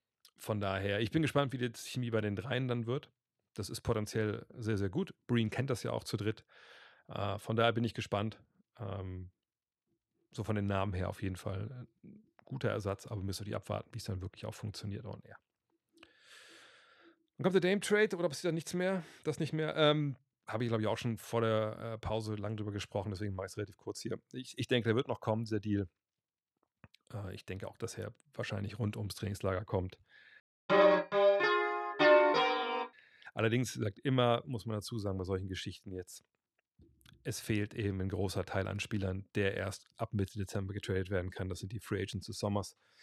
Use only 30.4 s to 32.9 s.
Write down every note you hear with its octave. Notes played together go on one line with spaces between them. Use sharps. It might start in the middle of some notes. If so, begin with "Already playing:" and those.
F3 G3 D#4
G3
F4 G#4
D4 F4 F#4
A#3 B3 A#4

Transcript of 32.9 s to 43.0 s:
Allerdings, sagt immer, muss man dazu sagen, bei solchen Geschichten jetzt, es fehlt eben ein großer Teil an Spielern, der erst ab Mitte Dezember getradet werden kann. Das sind die Free Agents des Sommers.